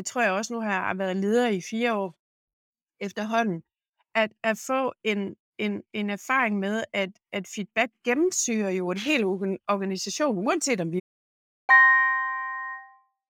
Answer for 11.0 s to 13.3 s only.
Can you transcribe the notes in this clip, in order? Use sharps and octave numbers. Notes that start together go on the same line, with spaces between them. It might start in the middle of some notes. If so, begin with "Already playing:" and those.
G5 C6 A#6